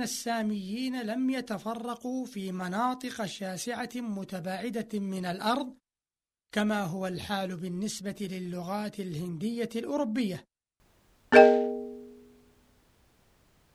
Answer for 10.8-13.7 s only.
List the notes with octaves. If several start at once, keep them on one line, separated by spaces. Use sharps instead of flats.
B3 G#4 A#4 D#5 G5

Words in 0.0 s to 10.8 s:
الساميين لم يتفرقوا في مناطق شاسعة متباعدة من الأرض كما هو الحال بالنسبة للغات الهندية الأوروبية.